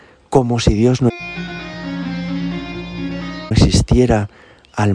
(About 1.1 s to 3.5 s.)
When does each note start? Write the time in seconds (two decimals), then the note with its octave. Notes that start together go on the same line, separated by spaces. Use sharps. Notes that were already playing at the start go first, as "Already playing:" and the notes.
Already playing: F4
1.19 A#1
1.35 F3 F#4
1.48 F4
1.54 A#1
1.59 D#4
1.71 A#1
1.83 A#1 C#4
2.02 A#3
2.05 A#2 C4
2.22 A#2
2.28 C#4
2.40 A#1
2.51 F4
2.57 F3
2.74 A#2 F4
2.92 A#2
2.98 C#4
3.09 A#1 C#4
3.20 D#4